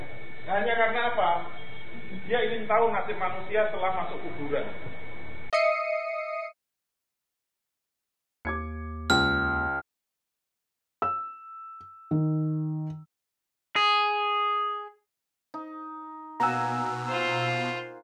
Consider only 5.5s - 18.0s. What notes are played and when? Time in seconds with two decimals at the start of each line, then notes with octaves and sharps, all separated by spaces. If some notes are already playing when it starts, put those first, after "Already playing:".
5.53 D#5 E5 D#6 C7 C#7 D#7
8.45 D#2 D6 G#6 C#7
9.10 C#2 F6
11.02 E6
12.11 D#3
13.76 G#4
15.54 D#4
16.40 B2 A#3 F#5 G#5 A#5 E6
17.08 F4 C5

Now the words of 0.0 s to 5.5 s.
Hanya karena apa? Dia ingin tahu nasib manusia setelah masuk kuburan.